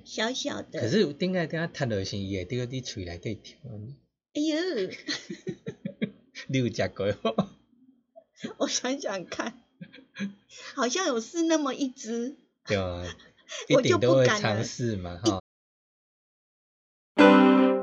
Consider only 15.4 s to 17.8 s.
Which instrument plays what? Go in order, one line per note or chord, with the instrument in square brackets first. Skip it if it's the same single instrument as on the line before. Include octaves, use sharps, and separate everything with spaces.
[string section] G3 C4 [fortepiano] D4 B4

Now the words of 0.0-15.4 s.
小小的。可是顶下顶下踢落去，伊会伫伫喙内底跳。哎呦！你有食过？我想想看，好像有是那么一只。对啊，一定都会尝试嘛，哈。